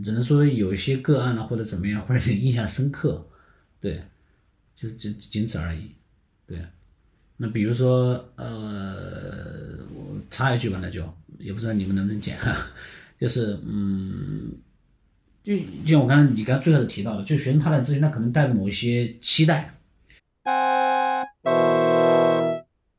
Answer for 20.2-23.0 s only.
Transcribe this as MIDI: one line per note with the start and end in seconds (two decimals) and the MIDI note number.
20.46 21.22 60
20.46 21.22 72
20.46 21.22 78
20.46 21.24 80
21.46 22.53 47
21.46 22.53 52
21.46 22.53 70
21.46 22.39 72
21.46 22.54 76
21.46 22.39 85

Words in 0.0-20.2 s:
只能说有一些个案呢，或者怎么样，或者是印象深刻，对，就是仅仅此而已。对，那比如说，呃，我插一句吧，那就也不知道你们能不能讲，就是嗯。就就像我刚刚你刚最开始提到的，就学生他来咨询，他可能带着某一些期待，